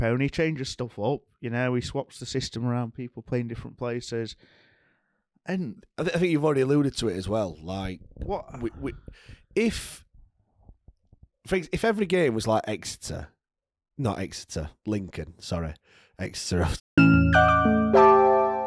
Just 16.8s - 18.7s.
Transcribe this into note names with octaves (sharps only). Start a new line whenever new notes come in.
A2 E3 C#4 F6 E7
E2
D#5 F#5 D6 F#6 G6
D6
A3
G4 C5 E5 G5 A5 D6